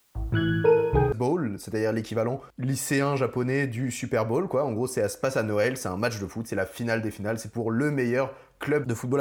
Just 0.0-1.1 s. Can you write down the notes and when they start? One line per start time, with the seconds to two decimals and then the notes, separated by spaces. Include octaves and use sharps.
0.15 A1
0.32 A2 E3 F#6 G#6
0.64 A4 A#4 D#7
0.93 C2 D#3 G#4 G5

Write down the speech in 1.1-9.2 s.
Bowl, c'est-à-dire l'équivalent lycéen japonais du Super Bowl, quoi. En gros, c'est, ça se passe à Noël, c'est un match de foot, c'est la finale des finales, c'est pour le meilleur club de football